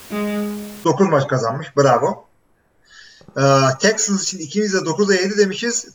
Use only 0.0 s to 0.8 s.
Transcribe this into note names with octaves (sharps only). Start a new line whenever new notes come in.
G#3